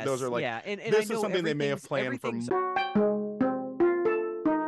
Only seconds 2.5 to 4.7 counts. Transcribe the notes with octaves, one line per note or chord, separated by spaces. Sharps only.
F#4
G5
G#3
C4
F4
A4
D#4